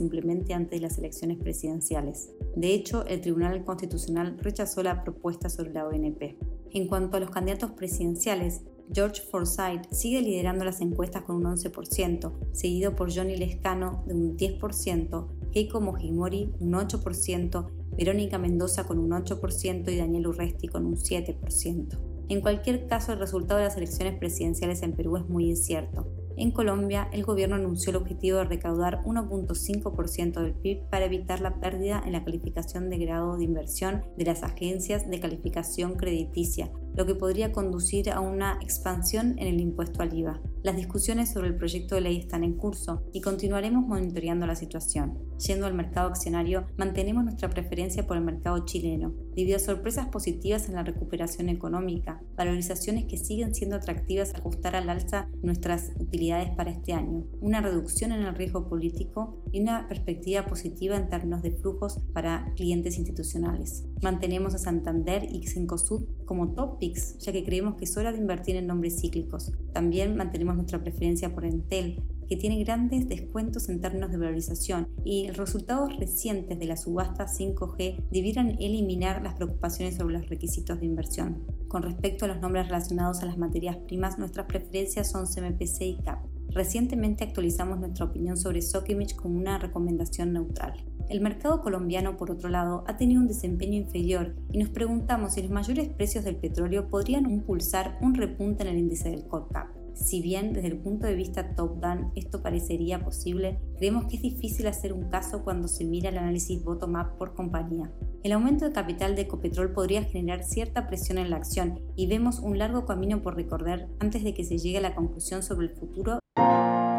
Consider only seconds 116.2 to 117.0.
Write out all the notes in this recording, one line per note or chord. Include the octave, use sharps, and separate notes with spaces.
A#2 F3 C4 F4 A#5